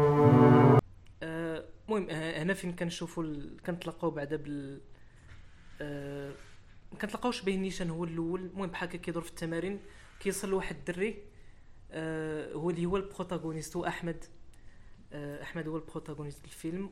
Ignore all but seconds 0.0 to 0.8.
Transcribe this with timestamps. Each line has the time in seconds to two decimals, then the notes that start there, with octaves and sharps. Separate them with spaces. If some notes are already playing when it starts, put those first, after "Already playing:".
Already playing: D3
0.20 B2
0.64 C#3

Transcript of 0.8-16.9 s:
آه، المهم آه، هنا فين كنشوفوا ال... كنتلاقاو بعدا بال آه، ما كنتلاقاوش بين نيشان هو الأول. المهم بحال هكا كيدور في التمارين كيوصل لواحد الدري هو اللي هو ال protagoniste هو أحمد. أحمد هو ال protagoniste الفيلم